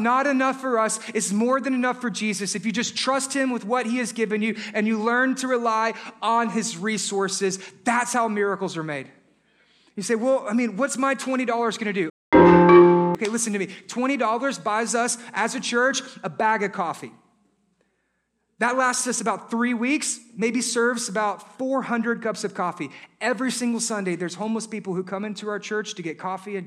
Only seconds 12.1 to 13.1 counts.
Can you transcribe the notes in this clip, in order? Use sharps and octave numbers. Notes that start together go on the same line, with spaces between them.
F3 C4 D#4 G4
F4